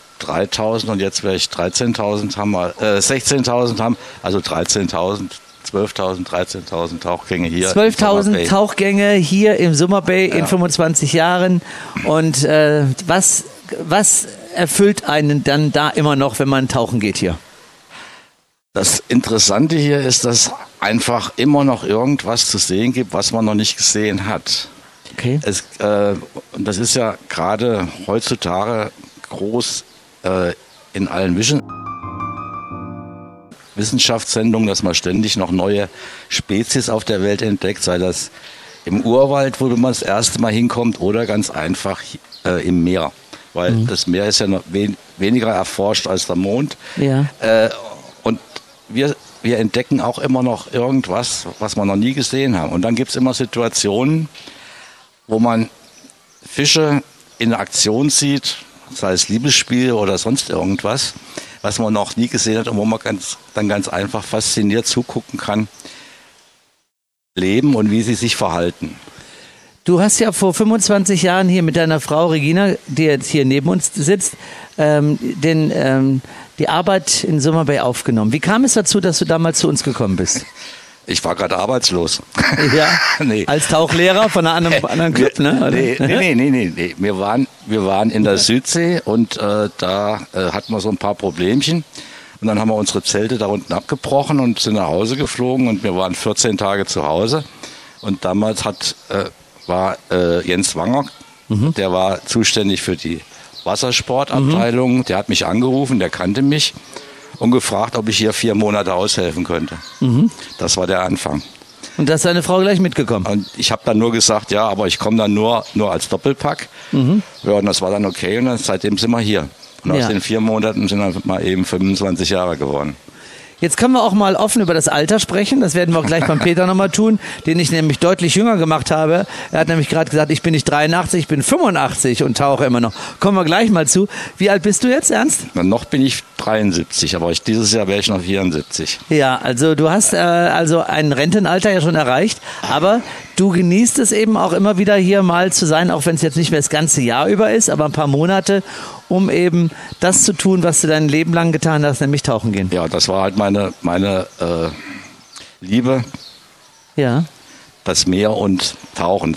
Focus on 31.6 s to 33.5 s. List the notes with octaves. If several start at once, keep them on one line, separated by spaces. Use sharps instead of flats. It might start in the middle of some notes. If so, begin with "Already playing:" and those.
Already playing: G#2 F3 G#3 C4
D#6
D6
G#2 F3 B3 D4 C6
D6
D#6
D6
G#2 F3 B3 D4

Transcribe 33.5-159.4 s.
Wissenschaftssendungen, dass man ständig noch neue Spezies auf der Welt entdeckt, sei das im Urwald, wo man das erste Mal hinkommt, oder ganz einfach äh, im Meer. Weil mhm. das Meer ist ja noch wen weniger erforscht als der Mond. Ja. Äh, und wir, wir entdecken auch immer noch irgendwas, was wir noch nie gesehen haben. Und dann gibt es immer Situationen, wo man Fische in Aktion sieht, sei es Liebesspiel oder sonst irgendwas was man noch nie gesehen hat und wo man ganz, dann ganz einfach fasziniert zugucken kann, leben und wie sie sich verhalten. Du hast ja vor 25 Jahren hier mit deiner Frau Regina, die jetzt hier neben uns sitzt, ähm, den, ähm, die Arbeit in Summer Bay aufgenommen. Wie kam es dazu, dass du damals zu uns gekommen bist? Ich war gerade arbeitslos. Ja, nee. als Tauchlehrer von einem anderen, anderen Club, ne? Nee, nee, nee, nee, nee. Wir, waren, wir waren in der Südsee und äh, da äh, hatten wir so ein paar Problemchen. Und dann haben wir unsere Zelte da unten abgebrochen und sind nach Hause geflogen und wir waren 14 Tage zu Hause. Und damals hat, äh, war äh, Jens Wanger, mhm. der war zuständig für die Wassersportabteilung. Mhm. Der hat mich angerufen, der kannte mich und gefragt, ob ich hier vier Monate aushelfen könnte. Mhm. Das war der Anfang. Und da ist seine Frau gleich mitgekommen? Und ich habe dann nur gesagt, ja, aber ich komme dann nur, nur als Doppelpack. Mhm. Ja, und das war dann okay und dann, seitdem sind wir hier. Und ja. aus den vier Monaten sind dann mal eben 25 Jahre geworden. Jetzt können wir auch mal offen über das Alter sprechen. Das werden wir auch gleich beim Peter nochmal tun, den ich nämlich deutlich jünger gemacht habe. Er hat nämlich gerade gesagt, ich bin nicht 83, ich bin 85 und tauche immer noch. Kommen wir gleich mal zu. Wie alt bist du jetzt, Ernst? Na, noch bin ich 73, aber ich, dieses Jahr wäre ich noch 74. Ja, also du hast äh, also ein Rentenalter ja schon erreicht, aber du genießt es eben auch immer wieder hier mal zu sein, auch wenn es jetzt nicht mehr das ganze Jahr über ist, aber ein paar Monate um eben das zu tun, was du dein Leben lang getan hast, nämlich tauchen gehen. Ja, das war halt meine, meine äh, Liebe. Ja. das Meer und tauchen.